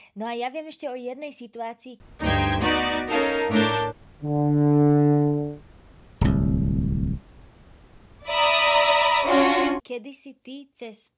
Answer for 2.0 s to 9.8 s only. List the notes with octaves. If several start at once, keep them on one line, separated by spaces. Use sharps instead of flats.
D2 G2 D#4 C5 G5 G#6
B3 D#4 F#4 D5
C#4 D#4 A4 A#4 F5
A2 D4 A#4 C#5 A5 G6
D3
D1 C2
D5 E5 A#5 B5 D#6
C#4 D4 F4 F#4